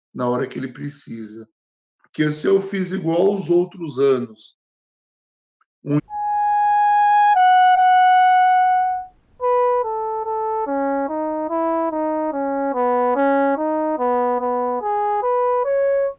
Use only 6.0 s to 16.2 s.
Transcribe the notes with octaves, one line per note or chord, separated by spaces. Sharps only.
G#5
F#5
F#5
B4
A4
A4
C#4
D#4
E4
D#4
C#4
B3
C#4
D#4
B3
B3
G#4
B4
C#5